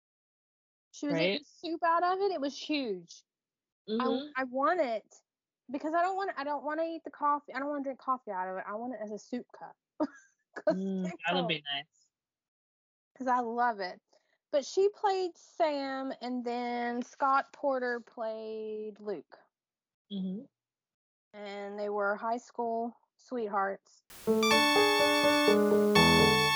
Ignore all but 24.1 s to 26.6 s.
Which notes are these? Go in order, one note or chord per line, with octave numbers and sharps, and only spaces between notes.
A3
D6
D4 A5 C#6
G#4
D4
D4
G#3
G#3
E2 A5 C#6
D3